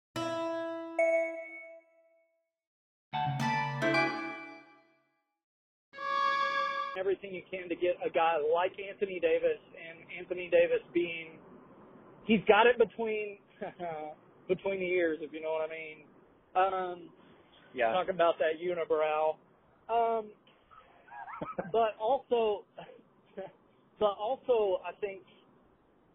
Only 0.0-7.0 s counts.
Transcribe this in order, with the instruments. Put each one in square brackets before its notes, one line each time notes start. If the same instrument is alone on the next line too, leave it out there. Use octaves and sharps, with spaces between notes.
[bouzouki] E4
[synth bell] E5 C#7
[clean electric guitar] D2 F#5 A5
C#3
[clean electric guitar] C#3 A#3 [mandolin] D5 A5 B5
[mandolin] A3 C5 [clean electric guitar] D4 E4 E5
[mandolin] F#4 G#5 D6
[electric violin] C#5 D6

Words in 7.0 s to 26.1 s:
everything you can to get a guy like Anthony Davis and Anthony Davis being he's got it between between the ears if you know what I mean. Um Yeah. talk about that unibrow. Um but also but also I think